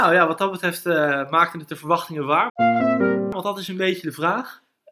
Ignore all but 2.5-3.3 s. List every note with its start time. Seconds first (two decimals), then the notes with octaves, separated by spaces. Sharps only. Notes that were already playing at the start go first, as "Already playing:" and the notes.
2.59 A#2 F5
2.75 F5
2.80 C4 E5
3.00 G3 A#4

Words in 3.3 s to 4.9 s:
Want dat is een beetje de vraag.